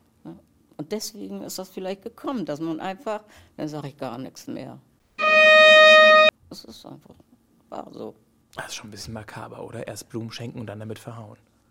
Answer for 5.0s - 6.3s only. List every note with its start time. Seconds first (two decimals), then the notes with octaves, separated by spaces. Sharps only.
5.24 D#5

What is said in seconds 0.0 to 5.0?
Und deswegen ist das vielleicht gekommen, dass man einfach, dann sage ich gar nichts mehr.